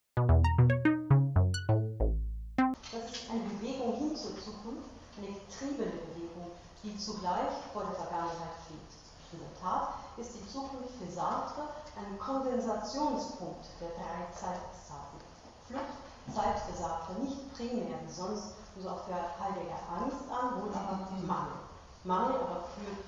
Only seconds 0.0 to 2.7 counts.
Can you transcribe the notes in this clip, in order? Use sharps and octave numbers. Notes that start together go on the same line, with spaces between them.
B2
E2
A#5
B2
C#5
D#4
C#3
F#2
F#6
A2
A1
C4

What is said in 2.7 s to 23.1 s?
das ist eine Bewegung hin zur Zukunft, eine getriebene Bewegung, die zugleich vor der Vergangenheit fliegt. In der Tat ist die Zukunft für Sartre ein Kondensationspunkt der drei Zeitekstasen. Flucht zeigt für Sartre nicht primär wie sonst so auch für Heidegger Angst an, wohl aber Mangel. Mangel aber für